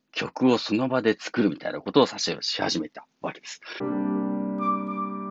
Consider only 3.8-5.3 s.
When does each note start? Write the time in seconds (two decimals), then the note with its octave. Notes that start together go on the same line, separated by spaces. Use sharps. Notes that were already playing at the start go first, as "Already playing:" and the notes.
Already playing: C3 G3 A#3 D4 G4
4.60 D6
4.89 D6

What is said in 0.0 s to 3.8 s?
曲をその場で作るみたいなことをさし始めたわけです。